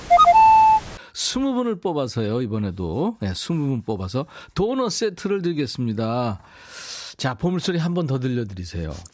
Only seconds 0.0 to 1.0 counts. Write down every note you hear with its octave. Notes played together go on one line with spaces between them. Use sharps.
F5
D#6
F5
A5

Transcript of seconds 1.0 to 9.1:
20분을 뽑아서요, 이번에도. 네, 20분 뽑아서 도넛 세트를 드리겠습니다. 자, 보물소리 한 번 더 들려드리세요.